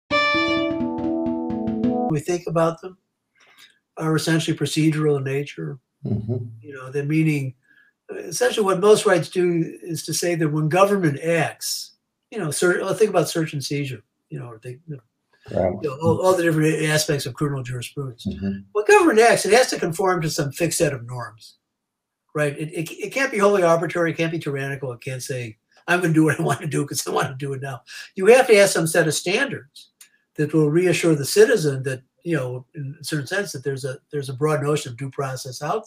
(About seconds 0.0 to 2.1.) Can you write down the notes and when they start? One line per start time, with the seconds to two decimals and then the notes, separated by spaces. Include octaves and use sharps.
0.11 D4 D5
0.34 E4
0.48 E4
0.57 D4
0.71 D4
0.80 B3
0.98 D4
1.04 E4
1.26 B3
1.50 A3
1.67 A3
1.84 B3